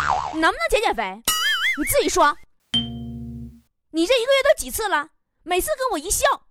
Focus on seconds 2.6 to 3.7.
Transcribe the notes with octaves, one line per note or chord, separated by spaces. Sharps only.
C#2 B2 A#3 G7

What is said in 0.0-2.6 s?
你能不能减减肥？你自己说，